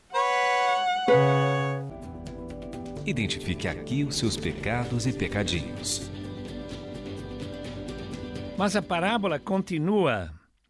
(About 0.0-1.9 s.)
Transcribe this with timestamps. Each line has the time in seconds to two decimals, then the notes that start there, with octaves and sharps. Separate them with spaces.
0.15 B4 C#5 F#5
1.08 C#3 B4 C#5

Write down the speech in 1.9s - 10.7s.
Identifique aqui os seus pecados e pecadinhos. Mas a parábola continua